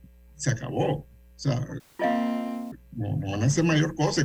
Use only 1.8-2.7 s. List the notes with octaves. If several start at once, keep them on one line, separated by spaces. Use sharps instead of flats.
A#3 C4 F4 D#5 F5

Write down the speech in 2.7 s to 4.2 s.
no, no van a hacer mayor cosa.